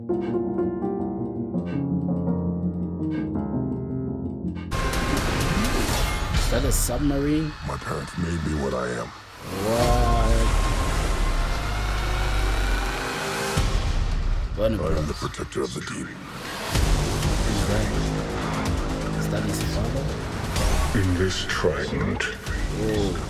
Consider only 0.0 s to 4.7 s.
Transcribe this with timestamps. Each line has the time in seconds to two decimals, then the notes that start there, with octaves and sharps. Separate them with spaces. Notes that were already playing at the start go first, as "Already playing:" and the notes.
Already playing: A#2
0.09 C2 F4
0.27 A#2
0.34 F4
0.45 C2
0.58 F4
0.63 C2
0.81 C2 G4
0.99 C2
1.18 A#2
1.35 A#2
1.54 F2
1.72 C#3
1.90 F1
2.08 F2
2.27 F2 A#4
2.45 F1
2.63 F1
2.81 F1
2.99 D#3
3.17 C#2
3.35 C#2
3.53 C3
3.71 C3
3.90 C3
4.07 C#2
4.25 C#2
4.43 F1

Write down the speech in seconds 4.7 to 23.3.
Is that a submarine? My parents made me what I am. What? I am the protector of the deep. That? Is that his father? In this trident oh.